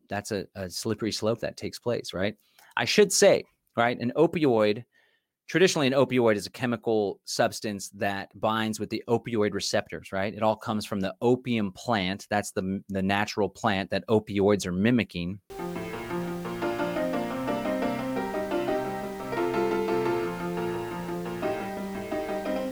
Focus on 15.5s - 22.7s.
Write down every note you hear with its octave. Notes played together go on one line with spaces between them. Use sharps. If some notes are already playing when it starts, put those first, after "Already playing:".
Already playing: G4
F3
A2
A#2
F3
F3
A#2
A#2 D4 F4
F3 D4 F4
F3 C4 D#4
A#2 A#3 D4
C3 C4
G3 A#3 D4
G3 C4 D#4
C3 A#3 D4
C3 C4
G3 G4 A#4
G3 D#4 G4
C3 D4 F4
C3 D#4 G4
G3
G3
C3
A#4
C3 F4 A4
G3 F4 A4
G3 F4 A4
C3 F4 A4
A#2 F4 A4
F3
F3
A#2
A#2
F3
F3
A#2
A2 D#4 G4
G3
G3
A2
A2 D#4 G4
G3 D#4 G4
G3 C4 D#4
C4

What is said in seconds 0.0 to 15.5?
That's a, a slippery slope that takes place, right? I should say, right, an opioid traditionally an opioid is a chemical substance that binds with the opioid receptors right it all comes from the opium plant that's the the natural plant that opioids are mimicking